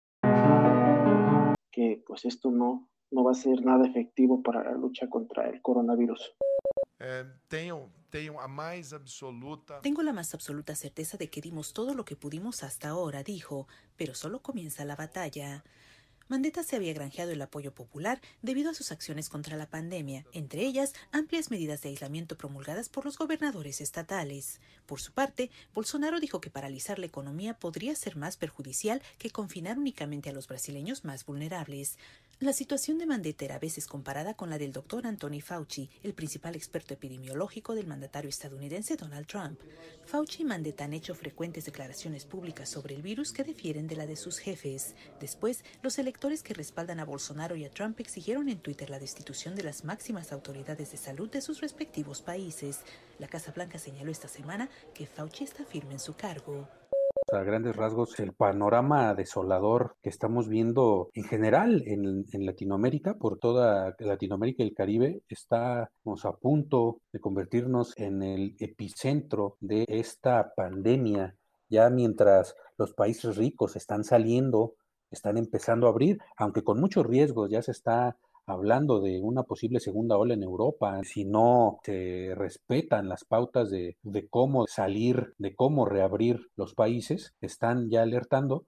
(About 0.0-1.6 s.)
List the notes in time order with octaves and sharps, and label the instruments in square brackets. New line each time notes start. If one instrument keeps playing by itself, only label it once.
[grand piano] B2 [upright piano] G#3
[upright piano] D3
B3
D4
G#3
D3